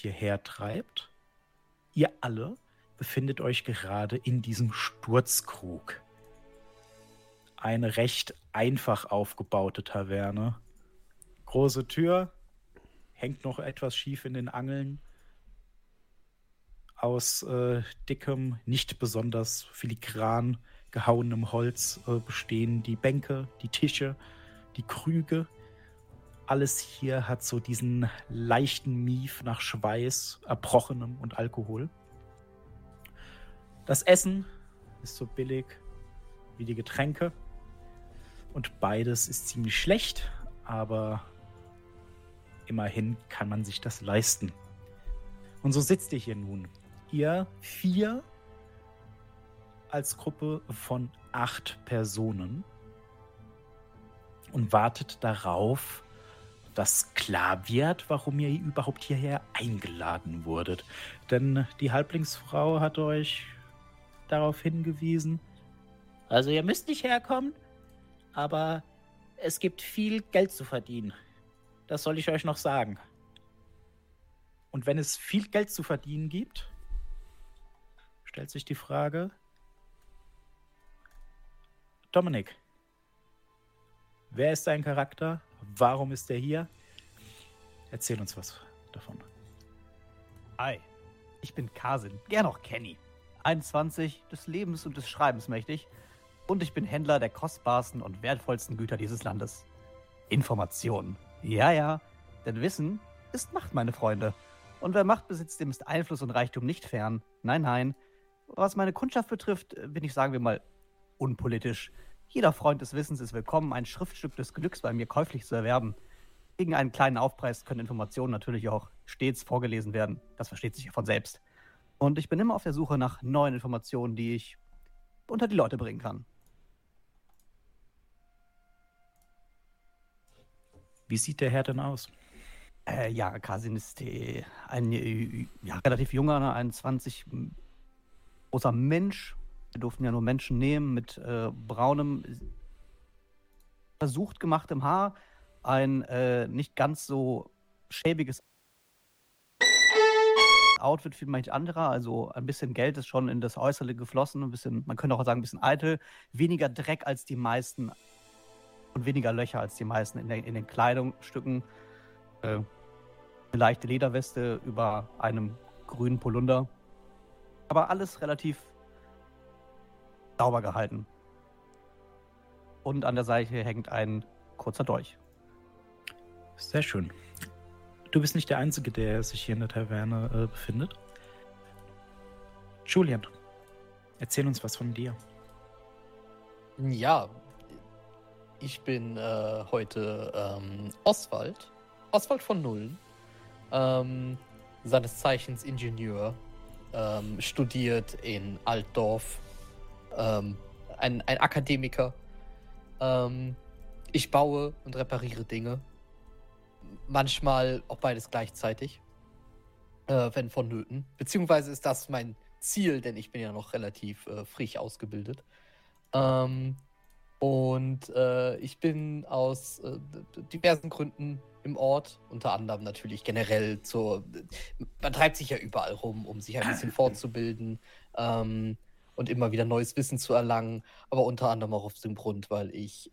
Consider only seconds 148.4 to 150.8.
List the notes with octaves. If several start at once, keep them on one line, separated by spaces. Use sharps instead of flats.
B6
A4
C#6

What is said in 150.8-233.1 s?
Outfit wie manch anderer, also ein bisschen Geld ist schon in das Äußere geflossen, ein bisschen, man könnte auch sagen, ein bisschen eitel, weniger Dreck als die meisten und weniger Löcher als die meisten in, der, in den Kleidungsstücken. Eine leichte Lederweste über einem grünen Polunder. Aber alles relativ sauber gehalten und an der Seite hängt ein kurzer Dolch. Sehr schön. Du bist nicht der Einzige, der sich hier in der Taverne äh, befindet. Julian, erzähl uns was von dir. Ja, ich bin äh, heute ähm, Oswald. Oswald von Nullen. Ähm, seines Zeichens Ingenieur. Ähm, studiert in Altdorf. Ähm, ein, ein Akademiker ähm, ich baue und repariere Dinge. Manchmal auch beides gleichzeitig, äh, wenn vonnöten. Beziehungsweise ist das mein Ziel, denn ich bin ja noch relativ äh, frisch ausgebildet. Ähm, und äh, ich bin aus äh, diversen Gründen im Ort, unter anderem natürlich generell zur. Man treibt sich ja überall rum, um sich ein bisschen fortzubilden. Ähm, und immer wieder neues Wissen zu erlangen, aber unter anderem auch auf dem Grund, weil ich